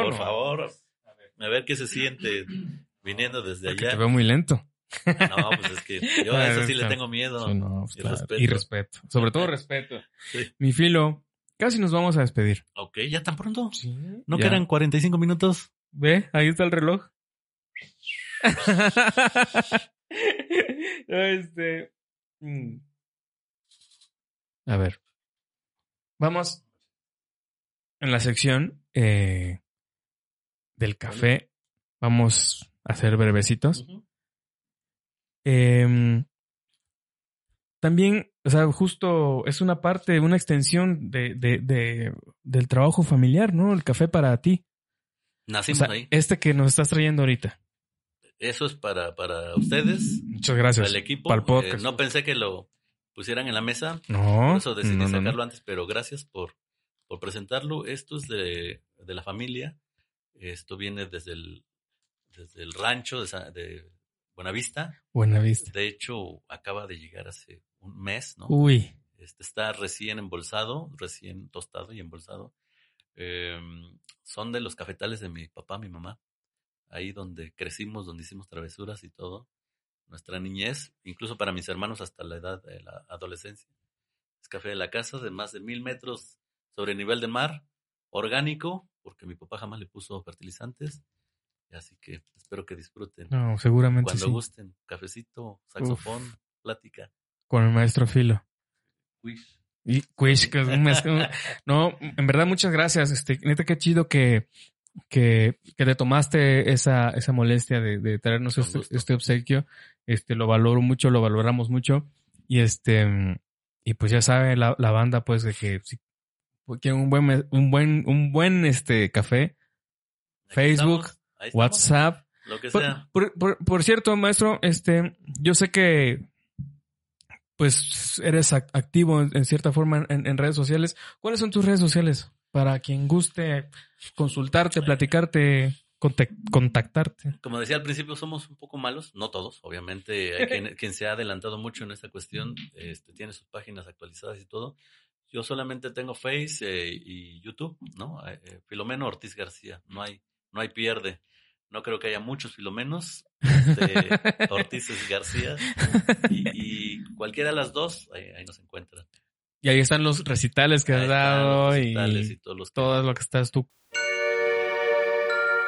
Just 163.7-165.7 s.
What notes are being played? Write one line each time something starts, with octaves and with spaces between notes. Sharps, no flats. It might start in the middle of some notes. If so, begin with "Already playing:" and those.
F#4 A#4 D5 F#6 C#7 F7
F6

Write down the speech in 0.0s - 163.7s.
Por no. favor, a ver qué se siente viniendo desde Porque te allá. veo muy lento. No, pues es que yo a eso sí le tengo miedo. Sí, no, pues, y claro. respeto. Y respeto. Sobre todo respeto. Sí. Mi filo, casi nos vamos a despedir. Ok, ya tan pronto. Sí. ¿No Ya. quedan 45 minutos? Ve, ahí está el reloj. Este. mm. A ver. Vamos. En la sección eh, del café. Vamos a hacer brevecitos. Em, también, o sea, justo es una parte, una extensión de, de, de- del trabajo familiar, ¿no? El café para ti. O Nacimos sea, ahí. este que nos estás trayendo ahorita. Eso es para, para ustedes, Muchas gracias. para el equipo. Para el podcast. Eh, no pensé que lo pusieran en la mesa. No. Por eso decidí no, no, no. sacarlo antes, pero gracias por, por presentarlo. Esto es de, de la familia. Esto viene desde el, desde el rancho de, de Buenavista. Buena vista. De hecho, acaba de llegar hace un mes, ¿no? Uy. Este está recién embolsado, recién tostado y embolsado. Eh, son de los cafetales de mi papá, mi mamá. Ahí donde crecimos, donde hicimos travesuras y todo. Nuestra niñez, incluso para mis hermanos hasta la edad de la adolescencia. Es café de la casa de más de mil metros sobre nivel de mar, orgánico, porque mi papá jamás le puso fertilizantes. Así que espero que disfruten. No, seguramente Cuando sí. gusten, cafecito, saxofón, plática. Con el maestro Filo. Wish. Y Quish, que es un mezc- un- No, en verdad, muchas gracias. Este, neta, qué chido que, que, que te tomaste esa, esa molestia de, de traernos este, este obsequio. Este, lo valoro mucho, lo valoramos mucho. Y este, y pues ya sabe la, la banda, pues, de que si quieren un buen, un buen, un buen, este, café, Aquí Facebook, estamos, ahí WhatsApp. Lo que Por, sea. por- por- por cierto, maestro, este, yo sé que pues eres ac- activo en, en cierta forma en, en redes sociales. ¿Cuáles son tus redes sociales? Para quien guste consultarte, platicarte. contactarte. Como decía al principio, somos un poco malos, no todos, obviamente. Hay quien, quien se ha adelantado mucho en esta cuestión, este, tiene sus páginas actualizadas y todo. Yo solamente tengo Face eh, y YouTube, ¿no? Eh, eh, Filomeno Ortiz García, no hay, no hay pierde. No creo que haya muchos Filomenos, este, Ortiz García, y, y, cualquiera de las dos, ahí, ahí nos encuentran. Y ahí están los recitales que has dado y, y todos los todo lo que estás tú